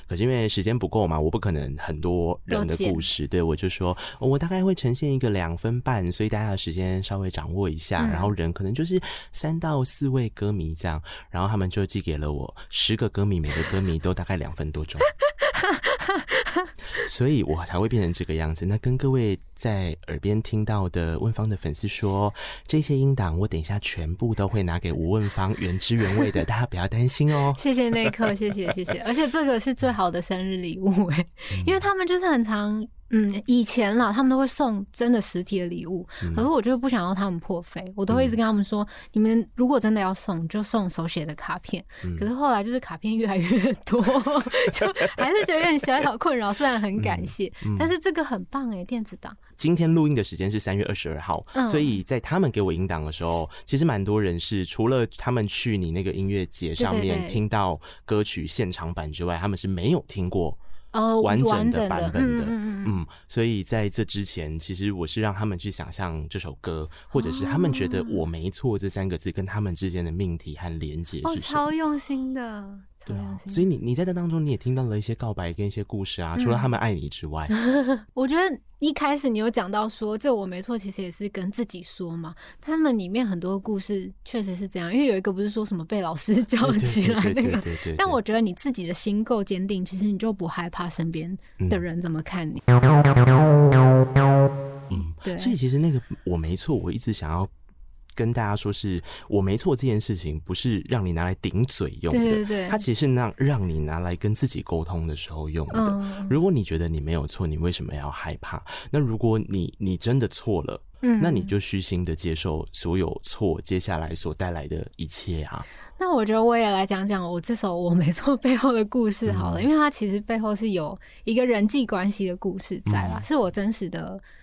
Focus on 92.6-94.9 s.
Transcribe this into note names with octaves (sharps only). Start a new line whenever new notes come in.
B2
C3
D#3
D3
C#3
B2
C3
D#3
D3
C#3
C3
C#3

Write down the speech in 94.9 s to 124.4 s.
嗯、对，所以其实那个我没错，我一直想要。跟大家说，是我没错，这件事情不是让你拿来顶嘴用的，对对对，它其实是让让你拿来跟自己沟通的时候用的。嗯、如果你觉得你没有错，你为什么要害怕？那如果你你真的错了，嗯，那你就虚心的接受所有错接下来所带来的一切啊。那我觉得我也来讲讲我这首我没错背后的故事好了，嗯、因为它其实背后是有一个人际关系的故事在啦，嗯、是我真实的。